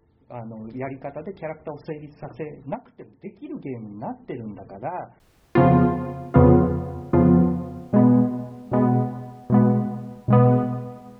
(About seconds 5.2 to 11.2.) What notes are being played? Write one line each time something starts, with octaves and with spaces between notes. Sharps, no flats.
F2 C#3 F3 B3 F4
F2 C#3 F3 B3 F4
F2 C#3 F3 B3 F4
B2 G#3 B3
B2 G#3 B3
B2 G#3 B3
B2 G#3 B3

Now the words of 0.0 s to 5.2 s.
あのやり方でキャラクターを成立させなくてもできるゲームになってるんだから